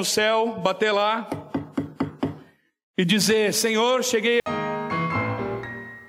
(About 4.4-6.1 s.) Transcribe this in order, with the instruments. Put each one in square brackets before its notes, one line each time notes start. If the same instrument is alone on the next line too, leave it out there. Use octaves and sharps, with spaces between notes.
[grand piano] D#3 G#3 A#3 D#5
E3 C#6 C7
A1 C4 C6 E6 C7
A#2 G3
A#6